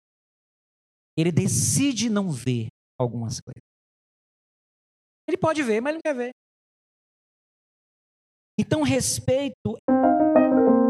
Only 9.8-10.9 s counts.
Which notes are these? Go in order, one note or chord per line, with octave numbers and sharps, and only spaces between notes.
C4
D#4 F5
D#4
C4 D#5
C4
A#4
A#3 C5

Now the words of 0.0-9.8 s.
Ele decide não ver algumas coisas. Ele pode ver, mas ele não quer ver. Então, respeito